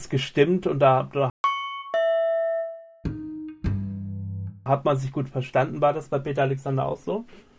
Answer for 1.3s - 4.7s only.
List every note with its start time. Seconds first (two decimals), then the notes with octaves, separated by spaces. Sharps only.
1.44 C#6
1.94 E5
3.05 D#4
3.64 G2 E3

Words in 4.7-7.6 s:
hat man sich gut verstanden? War das bei Peter Alexander auch so?